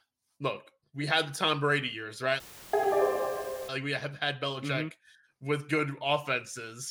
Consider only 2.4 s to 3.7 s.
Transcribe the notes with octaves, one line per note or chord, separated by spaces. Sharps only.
G#4
G4
D5
C5